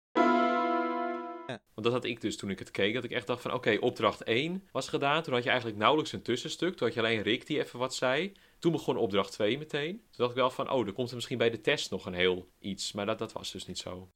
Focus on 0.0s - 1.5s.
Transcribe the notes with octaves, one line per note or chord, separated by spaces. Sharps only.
B3 E4 F4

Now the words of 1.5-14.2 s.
Want dat had ik dus toen ik het keek, dat ik echt dacht van oké, opdracht 1 was gedaan. Toen had je eigenlijk nauwelijks een tussenstuk. Toen had je alleen Rick die even wat zei. Toen begon opdracht 2 meteen. Toen dacht ik wel van, oh, er komt er misschien bij de test nog een heel iets. Maar dat, dat was dus niet zo.